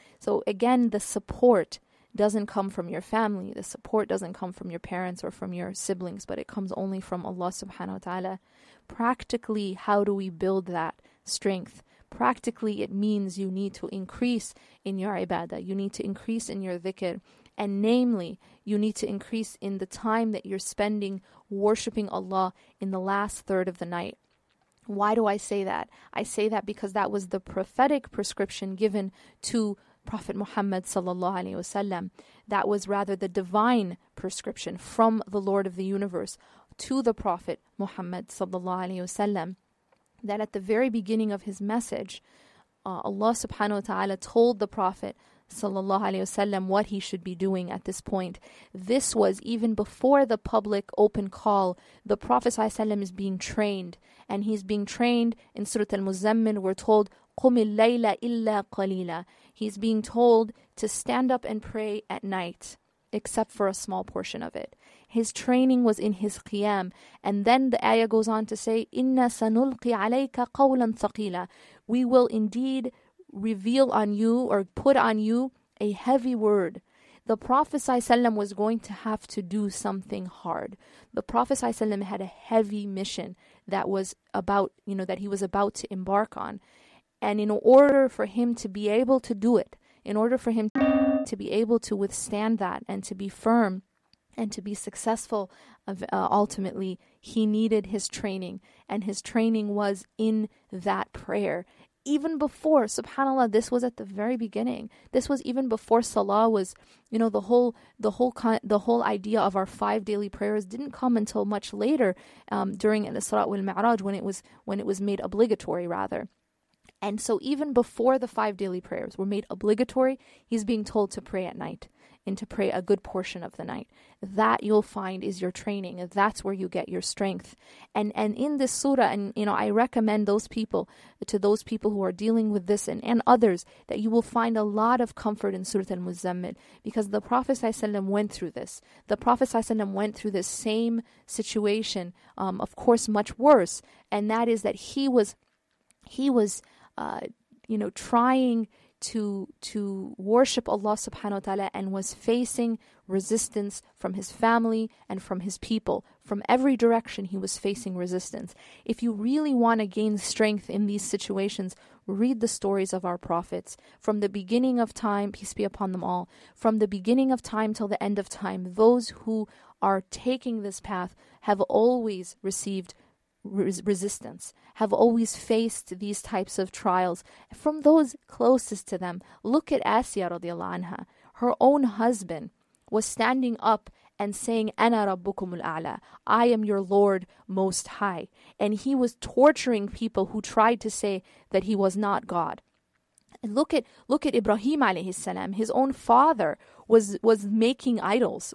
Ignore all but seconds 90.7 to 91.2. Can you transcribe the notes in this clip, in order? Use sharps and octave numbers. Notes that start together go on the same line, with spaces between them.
C4 C#4 D#5